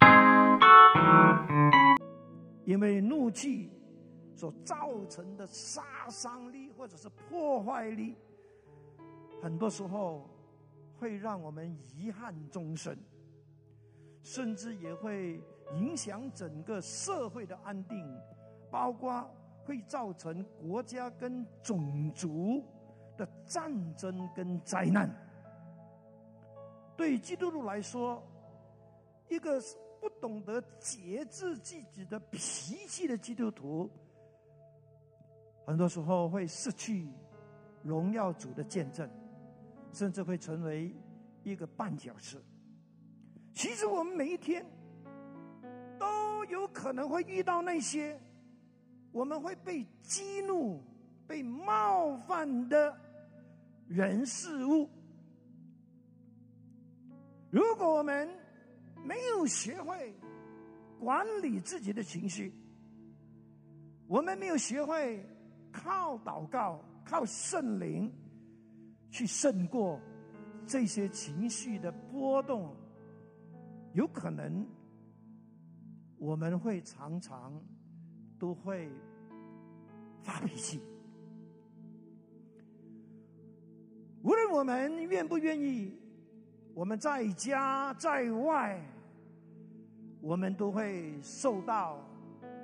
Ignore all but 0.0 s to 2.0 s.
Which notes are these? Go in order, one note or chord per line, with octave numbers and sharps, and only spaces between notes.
G#3 C4 D#4 G#4
F#4 A4 C#6
D#3 E3 F#3 A3
D3
C#4 B5